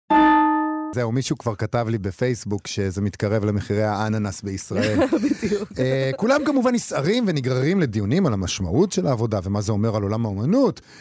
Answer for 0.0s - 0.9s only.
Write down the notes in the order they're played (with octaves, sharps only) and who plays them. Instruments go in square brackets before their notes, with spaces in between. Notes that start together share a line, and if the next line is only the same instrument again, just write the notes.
[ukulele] D#4 [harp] A5 A6